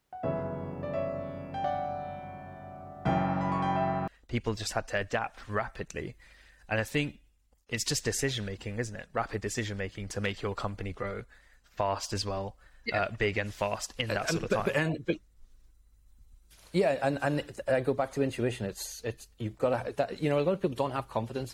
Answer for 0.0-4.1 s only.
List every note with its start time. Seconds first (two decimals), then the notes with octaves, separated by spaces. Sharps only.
0.13 F#5
0.23 G1 F#2 C#3 E3 B3 C#5 E5
0.83 D5
0.94 C#5 E5
1.54 G5
1.64 D5 F#5
3.05 F#1 F#2 E3 E5 G5
3.41 B5
3.52 C#6
3.62 G5 B5
3.75 E5 G5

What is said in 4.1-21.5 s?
people just had to adapt rapidly. And I think it's just decision making, isn't it? Rapid decision making to make your company grow fast as well yeah. uh, big and fast in that sort of time. But, and, but, yeah, and, and I go back to intuition. It's it's you've got to that, you know a lot of people don't have confidence